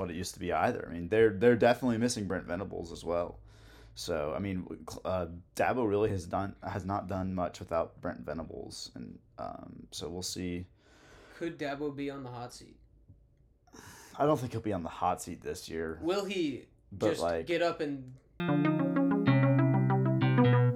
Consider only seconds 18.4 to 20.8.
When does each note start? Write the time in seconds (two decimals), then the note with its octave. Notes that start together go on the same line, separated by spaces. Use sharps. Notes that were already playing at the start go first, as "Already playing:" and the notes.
Already playing: F3
18.48 D3
18.65 D#4
18.79 C#4
18.96 C#4
19.11 G#3
19.27 C3 C#4
19.43 C#4
19.59 E4
19.74 G3
19.90 G3
20.06 E4
20.22 C3 G3
20.38 B3
20.45 B2
20.53 B3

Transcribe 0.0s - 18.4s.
what it used to be either. I mean, they're they're definitely missing Brent Venables as well. So I mean, uh, Dabo really has done has not done much without Brent Venables, and um, so we'll see. Could Dabo be on the hot seat? I don't think he'll be on the hot seat this year, Will he but just like, get up and